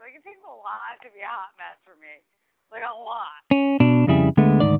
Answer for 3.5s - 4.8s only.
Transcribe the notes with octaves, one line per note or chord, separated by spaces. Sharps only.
C#4
B2 D4
F2 C#3 G3 E4 G#4
D2 D3 G#3 A3 B3
D2 G#2 D#3 D5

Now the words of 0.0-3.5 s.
Like it takes a lot to be a hot mess for me. Like a lot.